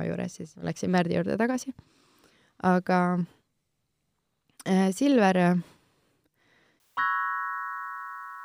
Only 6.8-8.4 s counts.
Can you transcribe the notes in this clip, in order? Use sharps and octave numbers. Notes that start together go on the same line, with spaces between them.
B5 C#6 E6 F#6 G#6 A#6